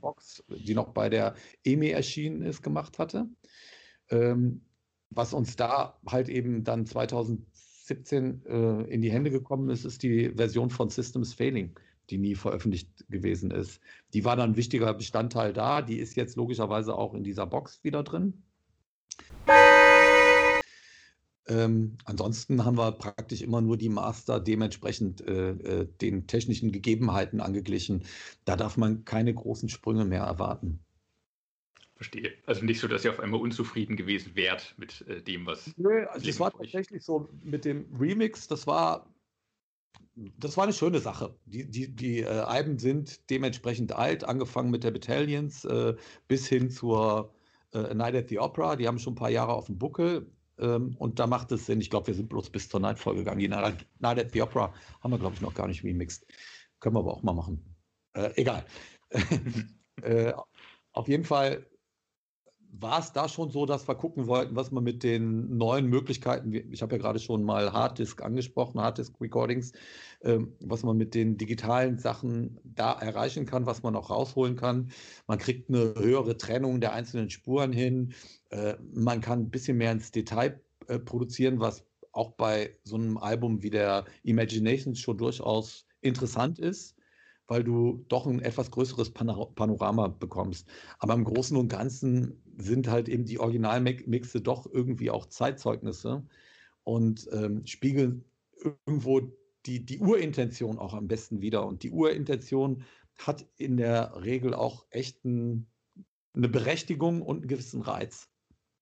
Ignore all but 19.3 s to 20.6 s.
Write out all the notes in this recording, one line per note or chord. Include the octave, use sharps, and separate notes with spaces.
D#4 B4 C#5 A5 G6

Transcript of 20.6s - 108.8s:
Ähm, ansonsten haben wir praktisch immer nur die Master dementsprechend äh, äh, den technischen Gegebenheiten angeglichen. Da darf man keine großen Sprünge mehr erwarten. Verstehe. Also nicht so, dass ihr auf einmal unzufrieden gewesen wärt mit äh, dem, was. Nö, also es war tatsächlich so mit dem Remix, das war das war eine schöne Sache. Die, die, die äh, Alben sind dementsprechend alt, angefangen mit der Battalions äh, bis hin zur äh, Night at the Opera. Die haben schon ein paar Jahre auf dem Buckel. Ähm, und da macht es Sinn. Ich glaube, wir sind bloß bis zur Night gegangen. Die Night, Night at the Opera haben wir, glaube ich, noch gar nicht remixed. Können wir aber auch mal machen. Äh, egal. Äh, auf jeden Fall war es da schon so, dass wir gucken wollten, was man mit den neuen Möglichkeiten, ich habe ja gerade schon mal Harddisk angesprochen, Harddisk Recordings, ähm, was man mit den digitalen Sachen da erreichen kann, was man auch rausholen kann. Man kriegt eine höhere Trennung der einzelnen Spuren hin. Äh, man kann ein bisschen mehr ins Detail äh, produzieren, was auch bei so einem Album wie der Imaginations schon durchaus interessant ist weil du doch ein etwas größeres Panorama bekommst. Aber im Großen und Ganzen sind halt eben die Originalmixe doch irgendwie auch Zeitzeugnisse und ähm, spiegeln irgendwo die, die Urintention auch am besten wieder. Und die Urintention hat in der Regel auch echt ein, eine Berechtigung und einen gewissen Reiz.